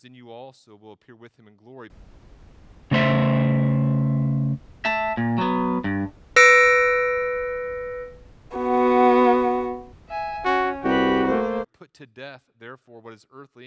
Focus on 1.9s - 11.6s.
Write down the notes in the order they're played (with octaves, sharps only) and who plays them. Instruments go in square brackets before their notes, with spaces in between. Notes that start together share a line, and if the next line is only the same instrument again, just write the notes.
[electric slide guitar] C#3 A3 C5 E5
[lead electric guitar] E5 A5
A#2
F#3 B3
G2
[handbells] B4 E6 A#6 C#7 D7
[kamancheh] B3 F#4
[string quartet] E5 G#5
[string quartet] C#4 [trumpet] F#4
[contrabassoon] C2 [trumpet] F#4 [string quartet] G4 B4 B5
[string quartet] A3 A#3 C5